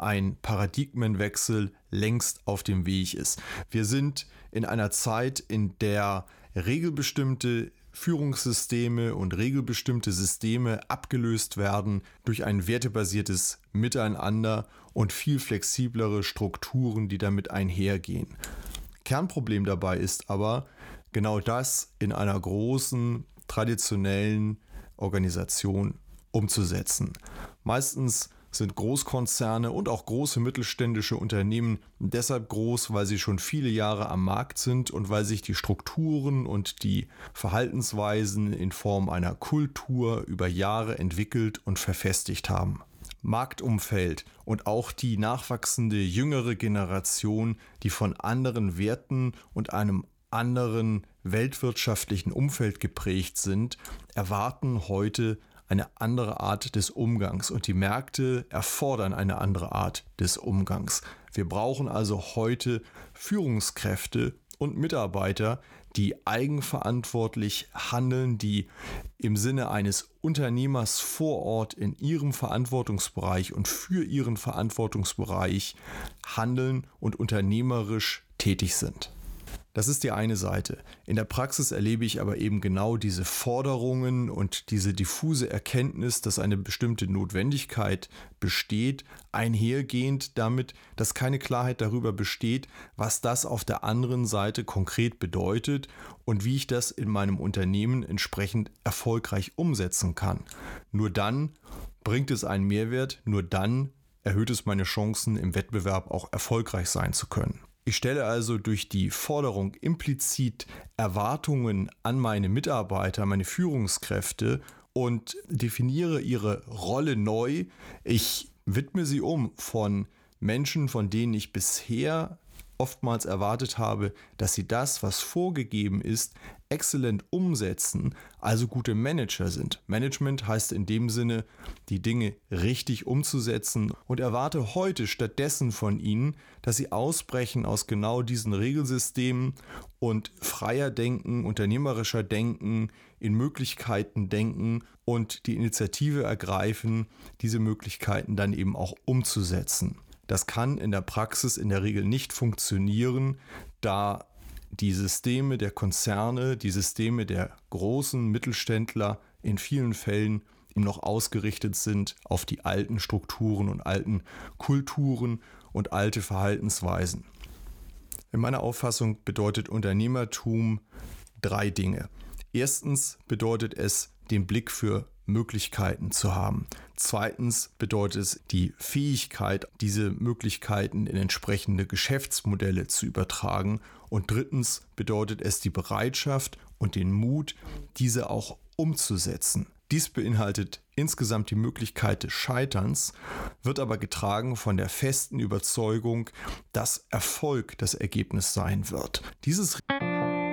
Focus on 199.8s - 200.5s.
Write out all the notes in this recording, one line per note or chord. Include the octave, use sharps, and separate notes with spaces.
C#4
F3 D4
F3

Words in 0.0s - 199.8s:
ein Paradigmenwechsel längst auf dem Weg ist. Wir sind in einer Zeit, in der regelbestimmte Führungssysteme und regelbestimmte Systeme abgelöst werden durch ein wertebasiertes Miteinander und viel flexiblere Strukturen, die damit einhergehen. Kernproblem dabei ist aber genau das in einer großen traditionellen Organisation umzusetzen. Meistens sind Großkonzerne und auch große mittelständische Unternehmen deshalb groß, weil sie schon viele Jahre am Markt sind und weil sich die Strukturen und die Verhaltensweisen in Form einer Kultur über Jahre entwickelt und verfestigt haben. Marktumfeld und auch die nachwachsende jüngere Generation, die von anderen Werten und einem anderen weltwirtschaftlichen Umfeld geprägt sind, erwarten heute eine andere Art des Umgangs und die Märkte erfordern eine andere Art des Umgangs. Wir brauchen also heute Führungskräfte und Mitarbeiter, die eigenverantwortlich handeln, die im Sinne eines Unternehmers vor Ort in ihrem Verantwortungsbereich und für ihren Verantwortungsbereich handeln und unternehmerisch tätig sind. Das ist die eine Seite. In der Praxis erlebe ich aber eben genau diese Forderungen und diese diffuse Erkenntnis, dass eine bestimmte Notwendigkeit besteht, einhergehend damit, dass keine Klarheit darüber besteht, was das auf der anderen Seite konkret bedeutet und wie ich das in meinem Unternehmen entsprechend erfolgreich umsetzen kann. Nur dann bringt es einen Mehrwert, nur dann erhöht es meine Chancen, im Wettbewerb auch erfolgreich sein zu können. Ich stelle also durch die Forderung implizit Erwartungen an meine Mitarbeiter, meine Führungskräfte und definiere ihre Rolle neu. Ich widme sie um von Menschen, von denen ich bisher oftmals erwartet habe, dass sie das, was vorgegeben ist, exzellent umsetzen, also gute Manager sind. Management heißt in dem Sinne, die Dinge richtig umzusetzen und erwarte heute stattdessen von ihnen, dass sie ausbrechen aus genau diesen Regelsystemen und freier denken, unternehmerischer denken, in Möglichkeiten denken und die Initiative ergreifen, diese Möglichkeiten dann eben auch umzusetzen. Das kann in der Praxis in der Regel nicht funktionieren, da die Systeme der Konzerne, die Systeme der großen Mittelständler in vielen Fällen eben noch ausgerichtet sind auf die alten Strukturen und alten Kulturen und alte Verhaltensweisen. In meiner Auffassung bedeutet Unternehmertum drei Dinge. Erstens bedeutet es, den Blick für Möglichkeiten zu haben. Zweitens bedeutet es die Fähigkeit, diese Möglichkeiten in entsprechende Geschäftsmodelle zu übertragen. Und drittens bedeutet es die Bereitschaft und den Mut, diese auch umzusetzen. Dies beinhaltet insgesamt die Möglichkeit des Scheiterns, wird aber getragen von der festen Überzeugung, dass Erfolg das Ergebnis sein wird. Dieses